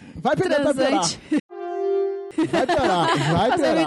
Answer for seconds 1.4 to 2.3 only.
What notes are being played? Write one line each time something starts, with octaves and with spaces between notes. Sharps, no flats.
F4 G4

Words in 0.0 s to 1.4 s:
Vai pegar, vai piorar. Transante.